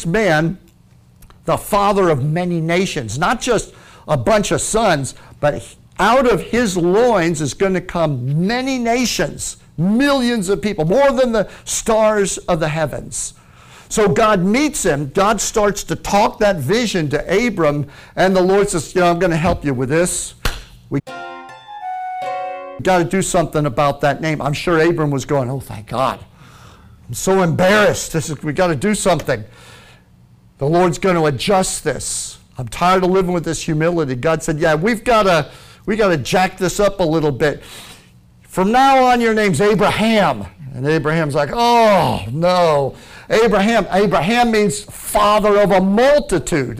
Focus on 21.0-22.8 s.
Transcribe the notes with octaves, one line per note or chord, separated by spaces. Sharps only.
C4 F4 A#4
A5
G#5
F#5
C#4 F#4 C5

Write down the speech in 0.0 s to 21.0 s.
man the father of many nations, not just a bunch of sons, but out of his loins is going to come many nations, millions of people, more than the stars of the heavens. So God meets him. God starts to talk that vision to Abram, and the Lord says, You know, I'm going to help you with this. We